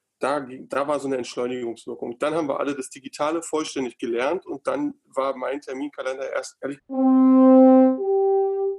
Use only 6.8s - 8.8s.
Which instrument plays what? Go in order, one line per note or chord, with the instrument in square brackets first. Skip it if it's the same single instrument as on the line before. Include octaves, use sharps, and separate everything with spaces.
[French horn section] C4
G4